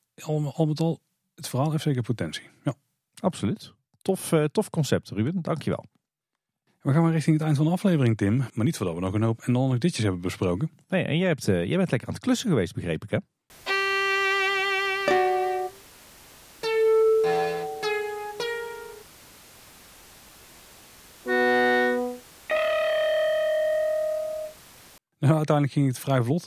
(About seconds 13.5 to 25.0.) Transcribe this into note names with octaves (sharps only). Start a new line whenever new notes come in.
G4
F#4 D5
A4
E2
G#4
A#4
B3 F#4
D#5 E5